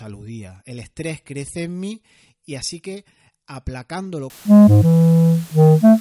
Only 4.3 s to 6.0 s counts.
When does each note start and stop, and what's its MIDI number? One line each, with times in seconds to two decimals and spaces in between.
4.48 4.67 56
4.69 4.78 44
4.83 5.38 52
5.54 5.75 51
5.83 5.93 57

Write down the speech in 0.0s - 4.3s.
aludía. El estrés crece en mí y así que aplacándolo